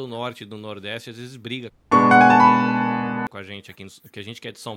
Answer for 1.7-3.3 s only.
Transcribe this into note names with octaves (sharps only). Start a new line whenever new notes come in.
B2 G#3 B3 D4 C#6
F#5
G#5
A5
B5